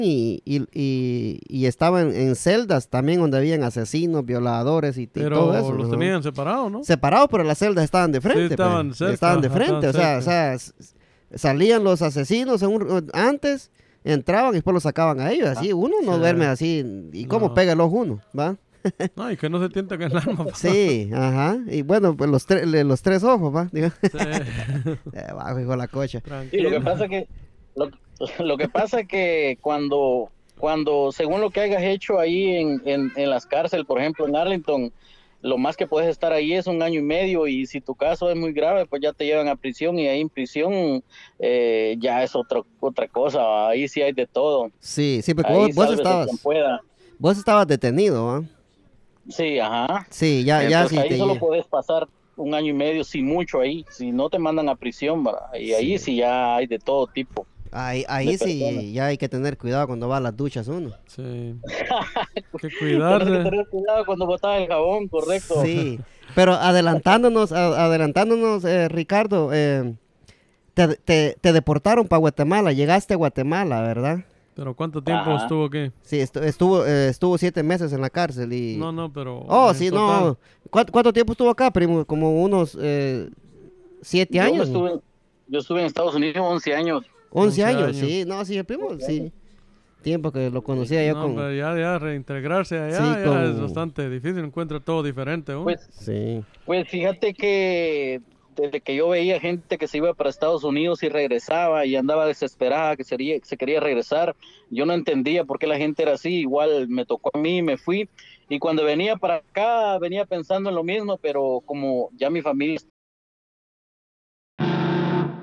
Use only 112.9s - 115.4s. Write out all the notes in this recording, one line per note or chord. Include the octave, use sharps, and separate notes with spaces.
D2 F3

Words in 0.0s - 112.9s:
y, y, y, estaba en, celdas también donde habían asesinos, violadores y, todo eso. los tenían separados, ¿no? Separados, pero las celdas estaban de frente. estaban, pues. estaban de frente, o sea, o sea, salían los asesinos antes, entraban y después los sacaban a ellos. Así, uno no duerme así. ¿Y cómo pega el ojo uno? ¿Va? No, y que no se tienta que el arma. Sí, ajá. Y bueno, pues los, los tres ojos. Sí. Bajo, hijo la cocha. Sí, lo que pasa que lo, que pasa que cuando cuando según lo que hayas hecho ahí en, en, en las cárceles, por ejemplo en Arlington, lo más que puedes estar ahí es un año y medio y si tu caso es muy grave, pues ya te llevan a prisión y ahí en prisión eh, ya es otro, otra cosa, ahí sí hay de todo. Sí, sí, porque vos, estabas, vos estabas detenido, ¿ah? Sí, ajá. Sí, ya, ya sí. Ahí solo puedes pasar un año y medio, sin mucho ahí, si no te mandan a prisión, y ahí sí ya hay de todo tipo. Ahí, ahí sí, ya hay que tener cuidado cuando va a las duchas uno. Sí. que cuidarse. que tener cuidado cuando botas el jabón, correcto. Sí, pero adelantándonos, adelantándonos, eh, Ricardo, eh, te, te, te deportaron para Guatemala, llegaste a Guatemala, ¿verdad? ¿Pero cuánto tiempo estuvo aquí? Sí, estuvo, eh, estuvo siete meses en la cárcel y... No, no, pero... Oh, sí, no. ¿Cuánto, tiempo estuvo acá, primo? Como unos eh, siete años. yo estuve en Estados Unidos 11 años. 11, años, sí. No, sí, el primo, sí. Tiempo que lo conocía yo con... Pero ya, ya reintegrarse allá ya es bastante difícil, encuentra todo diferente. Pues, sí. pues fíjate que desde que yo veía gente que se iba para Estados Unidos y regresaba y andaba desesperada, que sería, se quería regresar, yo no entendía por qué la gente era así, igual me tocó a mí, me fui, y cuando venía para acá venía pensando en lo mismo, pero como ya mi familia